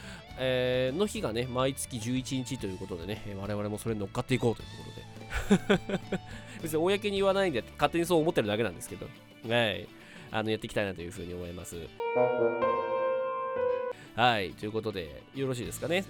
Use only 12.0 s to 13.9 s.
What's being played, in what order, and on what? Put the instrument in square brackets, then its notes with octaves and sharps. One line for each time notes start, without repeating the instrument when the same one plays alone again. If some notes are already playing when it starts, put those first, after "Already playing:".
Already playing: [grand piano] A#4
[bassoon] B2
A#2
[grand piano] C5
B4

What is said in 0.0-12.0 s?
えーの日がね毎月11日ということでね我々もそれに乗っかっていこうということで。別に公に言わないんで勝手にそう思ってるだけなんですけど。はい。あのやっていきたいなというふうに思います。